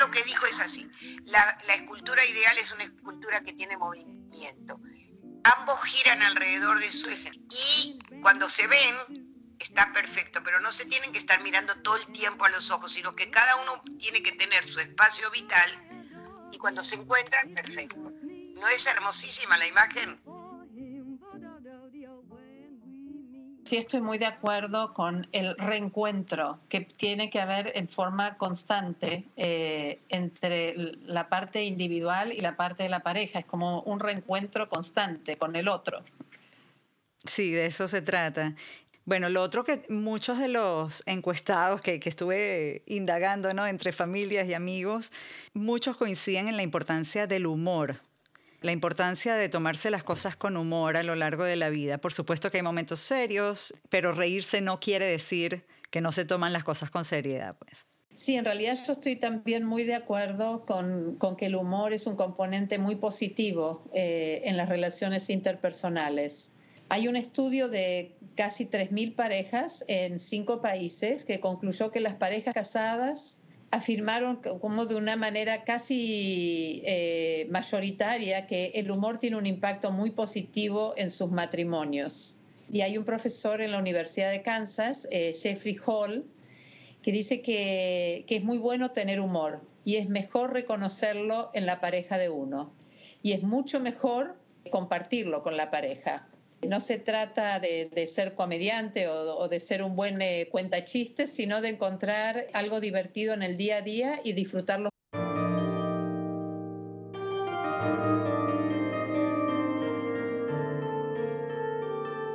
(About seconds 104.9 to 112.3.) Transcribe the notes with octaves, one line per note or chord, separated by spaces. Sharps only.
A2 F3 A#3 D4 D5
D#4 D#5
G4 G5
G4 G5
G4 G5
F4 F5
D#4 D#5
A2 G3 A#3 D#4 D#5
D#4 D#5
D4 D5
D#4 D#5
C4 C5
D#4 D#5
D4 D5
C4 C5
A#3 A#4 C5
A#3 A#4
D3 A3 A4
A4
A#3 A#4
A4
G4
A4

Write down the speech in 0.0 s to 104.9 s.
lo que dijo es así, la, la escultura ideal es una escultura que tiene movimiento. Ambos giran alrededor de su eje y cuando se ven, está perfecto, pero no se tienen que estar mirando todo el tiempo a los ojos, sino que cada uno tiene que tener su espacio vital cuando se encuentran, perfecto. ¿No es hermosísima la imagen? Sí, estoy muy de acuerdo con el reencuentro que tiene que haber en forma constante eh, entre la parte individual y la parte de la pareja. Es como un reencuentro constante con el otro. Sí, de eso se trata. Bueno, lo otro que muchos de los encuestados que, estuve indagando ¿no? entre familias y amigos, muchos coinciden en la importancia del humor, la importancia de tomarse las cosas con humor a lo largo de la vida. Por supuesto que hay momentos serios, pero reírse no quiere decir que no se toman las cosas con seriedad. Pues. Sí, en realidad yo estoy también muy de acuerdo con, que el humor es un componente muy positivo eh, en las relaciones interpersonales. Hay un estudio de casi 3.000 parejas en cinco países que concluyó que las parejas casadas afirmaron como de una manera casi eh, mayoritaria que el humor tiene un impacto muy positivo en sus matrimonios. Y hay un profesor en la Universidad de Kansas, eh, Jeffrey Hall, que dice que, que es muy bueno tener humor y es mejor reconocerlo en la pareja de uno. Y es mucho mejor compartirlo con la pareja. No se trata de, ser comediante o, de ser un buen eh, cuenta chistes, sino de encontrar algo divertido en el día a día y disfrutarlo